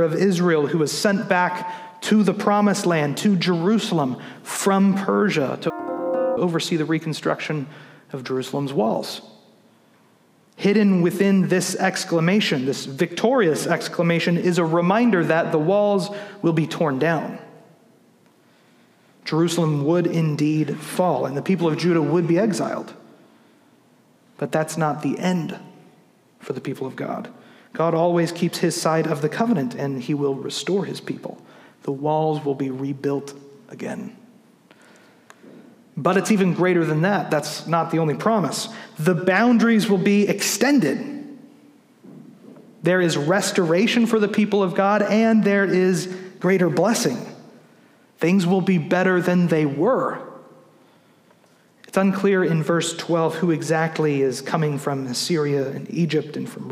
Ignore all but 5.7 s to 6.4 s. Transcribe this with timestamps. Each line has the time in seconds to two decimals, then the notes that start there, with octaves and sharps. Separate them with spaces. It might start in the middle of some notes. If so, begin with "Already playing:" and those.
Already playing: D#4 F4
5.79 C#3
5.88 C4
5.97 F#3
6.13 A#3 B3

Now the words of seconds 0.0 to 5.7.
of Israel, who was sent back to the promised land, to Jerusalem, from Persia to